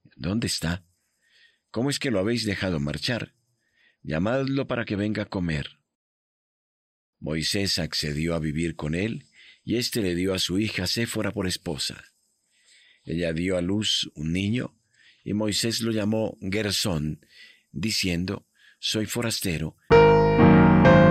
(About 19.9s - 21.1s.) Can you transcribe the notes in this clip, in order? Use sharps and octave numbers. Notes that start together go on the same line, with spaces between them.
G#1 A#4
F#2 D#3 A#3
G#1 C5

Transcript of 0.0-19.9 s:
¿Dónde está? ¿Cómo es que lo habéis dejado marchar? Llamadlo para que venga a comer. Moisés accedió a vivir con él, y éste le dio a su hija Séfora por esposa. Ella dio a luz un niño, y Moisés lo llamó Gersón, diciendo, Soy forastero